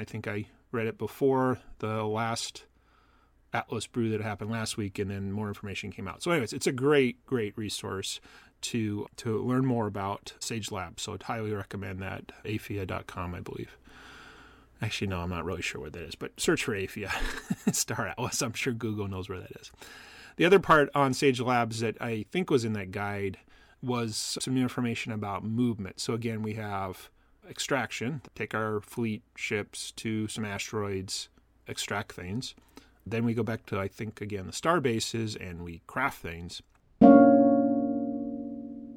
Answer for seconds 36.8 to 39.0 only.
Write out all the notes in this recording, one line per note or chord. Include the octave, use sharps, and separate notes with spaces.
A#3 C#4 D4 C#5 F5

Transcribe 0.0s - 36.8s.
And I think I read it before the last Atlas brew that happened last week, and then more information came out. So, anyways, it's a great, great resource to to learn more about Sage Labs. So, I'd highly recommend that. Aephia.com, I believe. Actually, no, I'm not really sure what that is, but search for Aephia Star Atlas. I'm sure Google knows where that is. The other part on Sage Labs that I think was in that guide was some new information about movement. So, again, we have extraction, take our fleet ships to some asteroids, extract things. Then we go back to I think again the star bases and we craft things,